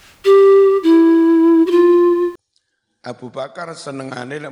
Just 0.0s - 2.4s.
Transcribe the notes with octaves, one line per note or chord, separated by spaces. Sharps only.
G4
E4
F#4
F4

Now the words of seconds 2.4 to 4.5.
Abu Bakar senengane lek